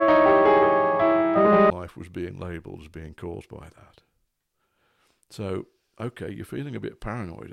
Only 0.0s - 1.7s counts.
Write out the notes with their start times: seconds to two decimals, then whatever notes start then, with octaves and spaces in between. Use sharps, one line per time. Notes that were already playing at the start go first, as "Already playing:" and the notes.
Already playing: E4 C#5
0.08 D#4
0.26 G4
0.45 G#4
0.62 G#4
0.99 E4
1.36 G3 D#5
1.45 G#3
1.53 G3